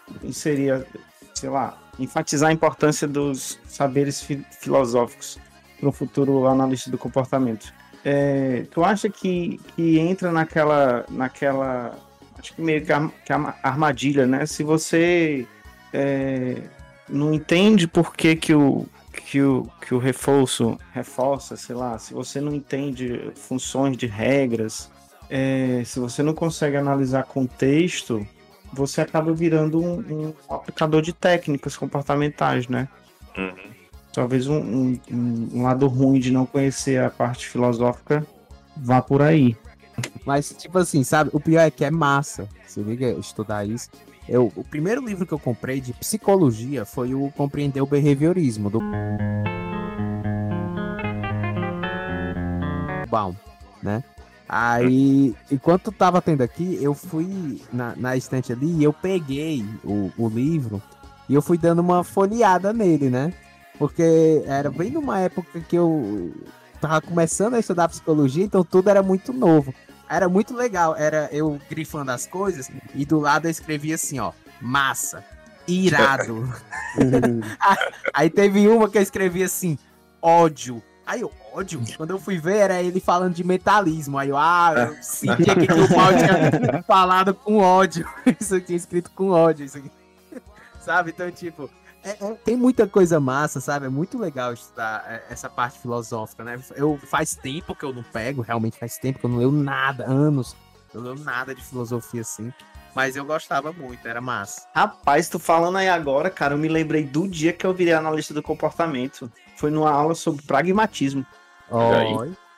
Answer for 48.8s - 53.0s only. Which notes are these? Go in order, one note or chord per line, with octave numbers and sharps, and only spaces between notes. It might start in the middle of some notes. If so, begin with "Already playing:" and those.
Already playing: G#3
G#2
G#2
F3 A4
G#3
G#2
G#2
F3
G#3
A4
G#2 G#4
G4
G#2
F4
F3
G4
F#3 A4
F2
F2
D3
F#3